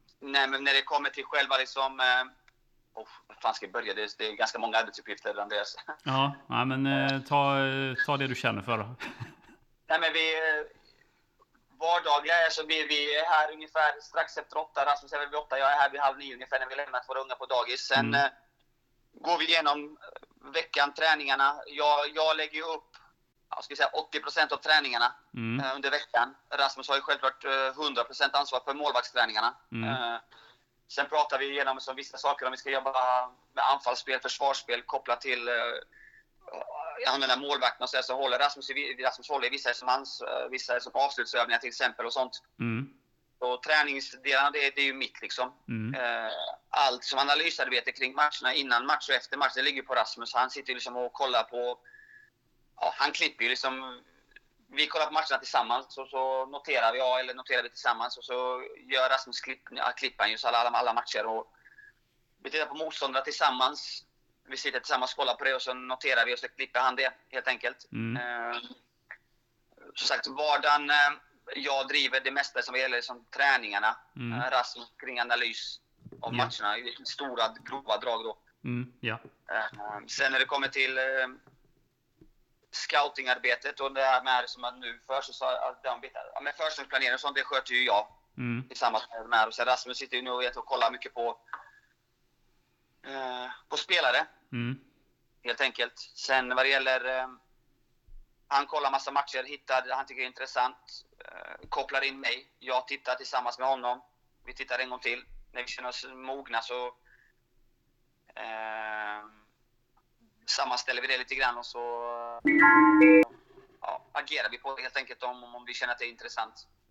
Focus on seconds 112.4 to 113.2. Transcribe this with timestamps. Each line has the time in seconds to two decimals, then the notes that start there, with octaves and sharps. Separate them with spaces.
112.45 D4 E4 B6 C#7
112.59 A5 C6 F6 G#6 A#6 B6
112.76 D#4
113.00 D#4 B4 C#7 D7 E7